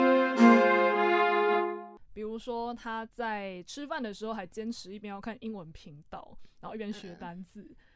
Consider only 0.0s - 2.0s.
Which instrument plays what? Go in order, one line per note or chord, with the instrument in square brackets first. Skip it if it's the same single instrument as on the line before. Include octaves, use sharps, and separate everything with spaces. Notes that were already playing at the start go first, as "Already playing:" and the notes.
Already playing: [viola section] C4 F4 C5
[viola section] G#3 F4 C5 [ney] A#3
[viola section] G#3 F4 G#4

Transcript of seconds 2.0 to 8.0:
比如说，他在吃饭的时候还坚持一边要看英文频道，然后一边学单字，